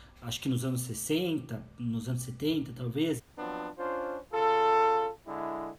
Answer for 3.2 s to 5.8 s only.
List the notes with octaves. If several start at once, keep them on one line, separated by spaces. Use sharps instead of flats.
F3 F#3 B3 C4 D4
C#4 D4 F4 C5
C#3 F4 A4
D3 G#3 E4